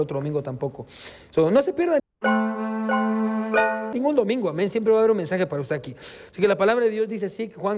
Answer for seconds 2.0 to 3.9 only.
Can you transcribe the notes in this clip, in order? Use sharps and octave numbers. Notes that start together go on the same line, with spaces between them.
A3 C5 G5 C6
A3
C5 G5 C6
A4 C5 E5 A5